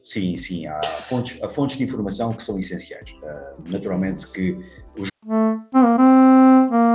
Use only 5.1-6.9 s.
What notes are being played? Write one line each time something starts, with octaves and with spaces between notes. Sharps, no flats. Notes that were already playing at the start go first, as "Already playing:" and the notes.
A3
C4
A#3
C4
A#3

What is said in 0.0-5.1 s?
Sim, sim, há fontes, há fontes de informação que são essenciais. Naturalmente que os